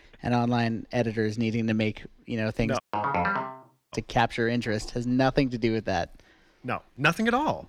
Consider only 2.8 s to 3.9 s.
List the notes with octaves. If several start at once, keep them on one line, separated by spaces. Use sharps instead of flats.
G#2
C#3
F2
G3
C3